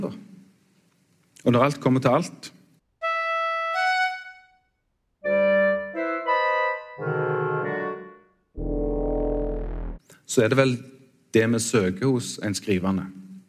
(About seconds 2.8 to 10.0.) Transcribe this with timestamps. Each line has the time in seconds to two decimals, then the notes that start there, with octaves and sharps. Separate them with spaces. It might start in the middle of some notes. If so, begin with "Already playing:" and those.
3.03 E5
3.74 F#5
5.24 D2 G3 D5
5.94 E4 B4 C5 E5
6.26 B4 C5 D#5 A5 B5
6.99 G#2 B2 D3 D#3
7.62 A#2 D3 F#3 G#3 D4 F#4
8.57 E1 E2 D3 D#3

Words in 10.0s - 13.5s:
så er det vel det vi søker hos en skrivende.